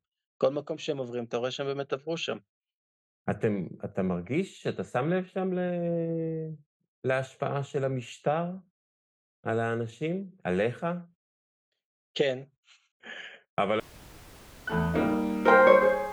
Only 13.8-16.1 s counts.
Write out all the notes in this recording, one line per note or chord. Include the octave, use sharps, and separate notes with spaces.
E2 A3 F#6
G3 A#3 D#4
A#4 C5 G5
C#5
G#4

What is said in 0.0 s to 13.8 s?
כל מקום שהם עוברים, אתה רואה שהם באמת עברו שם. אתם, אתה מרגיש שאתה שם לב שם ל... להשפעה של המשטר על האנשים? עליך? כן. אבל